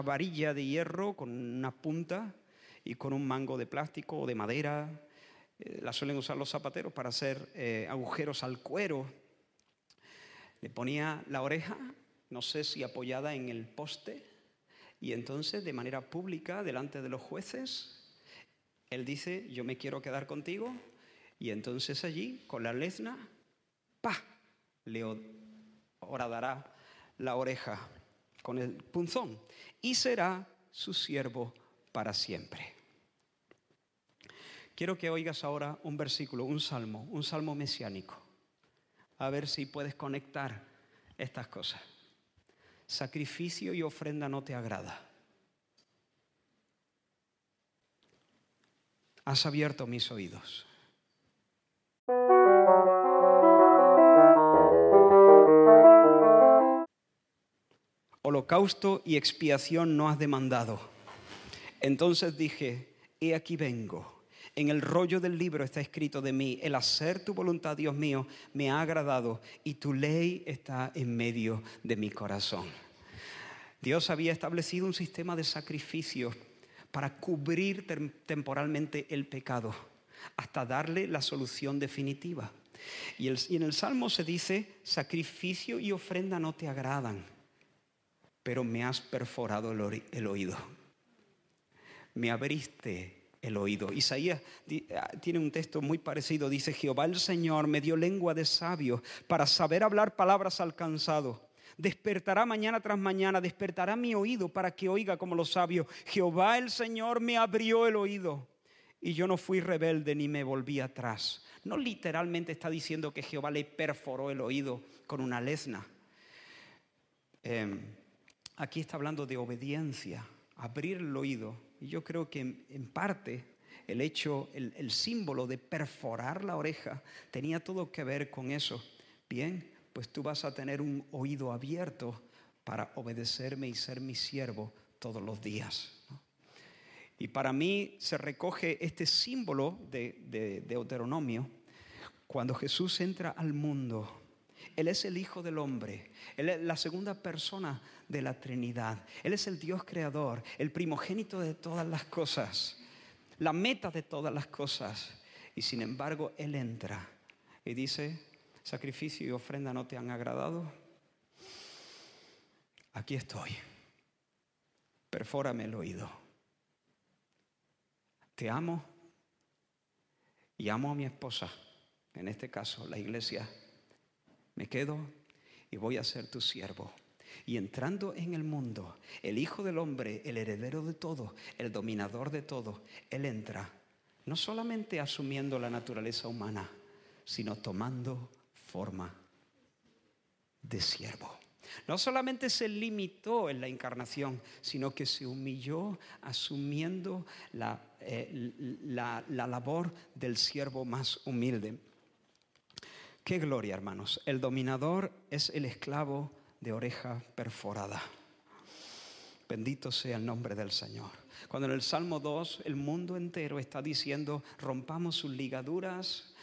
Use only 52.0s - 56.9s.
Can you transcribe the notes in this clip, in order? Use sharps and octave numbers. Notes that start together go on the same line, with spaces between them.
B3
F#4
G3
F#3
F#3
C4
F#3
E4
F#3
C4
E4
D#3
D#3
E2
E2
G3
G3
D#3
D#3
A3
E4
D#3
A3
C4
E4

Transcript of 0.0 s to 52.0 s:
varilla de hierro con una punta y con un mango de plástico o de madera. Eh, la suelen usar los zapateros para hacer eh, agujeros al cuero. Le ponía la oreja, no sé si apoyada en el poste, y entonces de manera pública, delante de los jueces, él dice, yo me quiero quedar contigo, y entonces allí, con la lesna, ¡pa! le horadará la oreja con el punzón, y será su siervo para siempre. Quiero que oigas ahora un versículo, un salmo, un salmo mesiánico, a ver si puedes conectar estas cosas. Sacrificio y ofrenda no te agrada. Has abierto mis oídos.